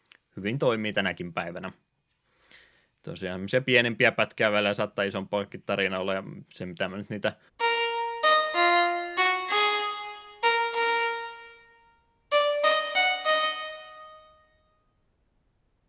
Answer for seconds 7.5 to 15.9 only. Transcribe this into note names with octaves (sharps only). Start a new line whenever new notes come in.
A#4
D#5
F4
F#4
G#4
A#4
A#4
D5
D#5
F#5
D#5